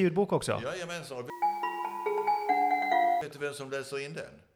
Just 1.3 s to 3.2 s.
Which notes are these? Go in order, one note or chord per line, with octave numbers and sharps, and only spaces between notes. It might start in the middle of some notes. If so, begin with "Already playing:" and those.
Already playing: F4
G#5
F4 B5
A5
G#4 A5
A5
G#5
D4 F#5
F#5
F#5
F4 F5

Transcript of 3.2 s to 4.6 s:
vet du vem som läser in den?